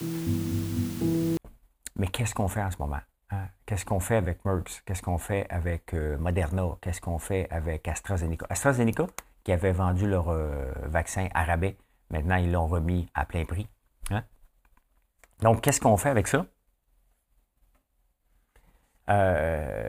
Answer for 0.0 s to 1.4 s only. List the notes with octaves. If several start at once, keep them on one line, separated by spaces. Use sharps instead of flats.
E3
G1
G1
G1
E3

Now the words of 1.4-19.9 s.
Mais qu'est-ce qu'on fait en ce moment? Hein? Qu'est-ce qu'on fait avec Merck? Qu'est-ce qu'on fait avec euh, Moderna? Qu'est-ce qu'on fait avec AstraZeneca? AstraZeneca, qui avait vendu leur euh, vaccin à rabais, maintenant ils l'ont remis à plein prix. Hein? Donc, qu'est-ce qu'on fait avec ça? Tu